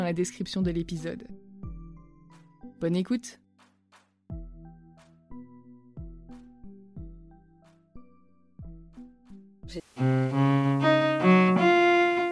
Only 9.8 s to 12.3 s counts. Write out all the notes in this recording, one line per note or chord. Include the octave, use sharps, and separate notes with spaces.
C3
C#3
D#4
F#3
F4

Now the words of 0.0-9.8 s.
la description de l'épisode. Bonne écoute J'ai